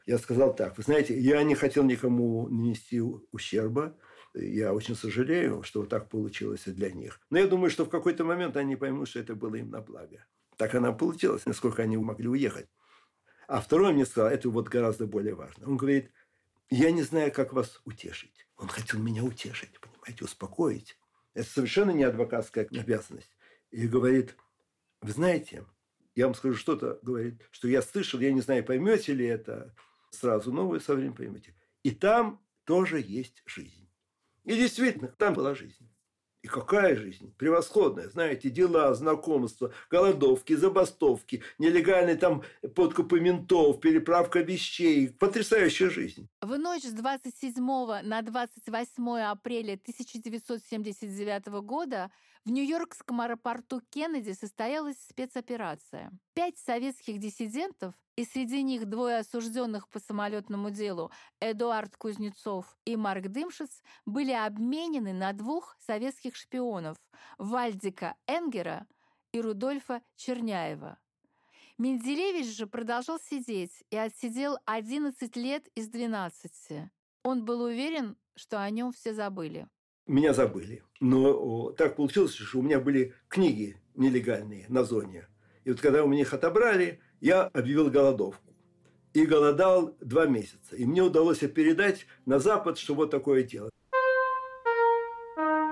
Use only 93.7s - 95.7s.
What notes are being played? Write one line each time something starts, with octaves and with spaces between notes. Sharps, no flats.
C5
A#4
D#4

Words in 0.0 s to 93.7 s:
Я сказал так, вы знаете, я не хотел никому нанести ущерба, я очень сожалею, что так получилось для них. Но я думаю, что в какой-то момент они поймут, что это было им на благо. Так она получилась, насколько они могли уехать. А второе мне сказал, это вот гораздо более важно. Он говорит, я не знаю, как вас утешить. Он хотел меня утешить, понимаете, успокоить. Это совершенно не адвокатская обязанность. И говорит, вы знаете, я вам скажу что-то, говорит, что я слышал, я не знаю, поймете ли это сразу, но вы со временем поймете. И там тоже есть жизнь. И действительно, там была жизнь. И какая жизнь? Превосходная. Знаете, дела, знакомства, голодовки, забастовки, нелегальные там подкупы ментов, переправка вещей. Потрясающая жизнь. В ночь с 27 на 28 апреля 1979 года в Нью-Йоркском аэропорту Кеннеди состоялась спецоперация. Пять советских диссидентов, и среди них двое осужденных по самолетному делу Эдуард Кузнецов и Марк Дымшиц, были обменены на двух советских шпионов Вальдика Энгера и Рудольфа Черняева. Менделевич же продолжал сидеть и отсидел 11 лет из 12. Он был уверен, что о нем все забыли. Меня забыли. Но так получилось, что у меня были книги нелегальные на зоне. И вот когда у меня их отобрали, я объявил голодовку. и голодал два месяца. И мне удалось передать на Запад, что вот такое дело.